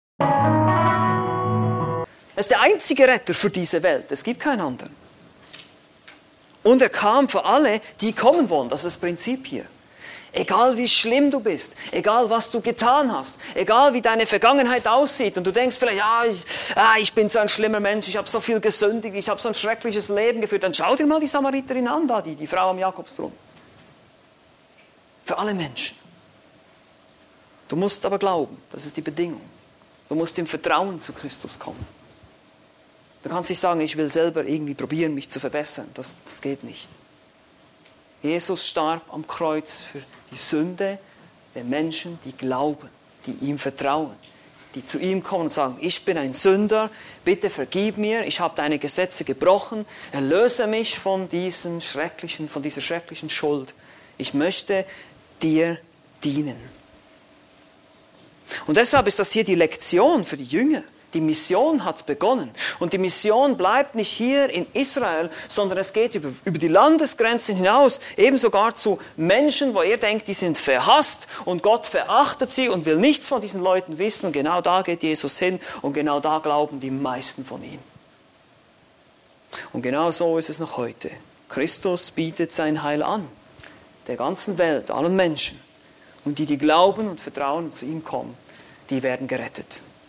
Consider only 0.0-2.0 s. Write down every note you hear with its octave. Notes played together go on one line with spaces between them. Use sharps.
E3 C#4
A2
D#4
A2
F#4
A2 E4
F#4
A2
E3
E3
A2
E3
E3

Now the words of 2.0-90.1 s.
Er ist der einzige Retter für diese Welt. Es gibt keinen anderen. Und er kam für alle, die kommen wollen. Das ist das Prinzip hier. Egal wie schlimm du bist, egal was du getan hast, egal wie deine Vergangenheit aussieht und du denkst vielleicht, ja, ich, ah, ich bin so ein schlimmer Mensch, ich habe so viel gesündigt, ich habe so ein schreckliches Leben geführt, dann schau dir mal die Samariterin an, da, die, die Frau am Jakobsbrunnen. Für alle Menschen. Du musst aber glauben, das ist die Bedingung. Du musst im Vertrauen zu Christus kommen. Du kannst nicht sagen, ich will selber irgendwie probieren, mich zu verbessern. Das, das geht nicht. Jesus starb am Kreuz für die Sünde der Menschen, die glauben, die ihm vertrauen, die zu ihm kommen und sagen, ich bin ein Sünder, bitte vergib mir, ich habe deine Gesetze gebrochen, erlöse mich von, diesen schrecklichen, von dieser schrecklichen Schuld. Ich möchte dir dienen. Und deshalb ist das hier die Lektion für die Jünger. Die Mission hat begonnen. Und die Mission bleibt nicht hier in Israel, sondern es geht über, über, die Landesgrenzen hinaus, eben sogar zu Menschen, wo ihr denkt, die sind verhasst und Gott verachtet sie und will nichts von diesen Leuten wissen. Und genau da geht Jesus hin und genau da glauben die meisten von ihm. Und genau so ist es noch heute. Christus bietet sein Heil an der ganzen Welt, allen Menschen. Und die, die glauben und vertrauen und zu ihm kommen, die werden gerettet.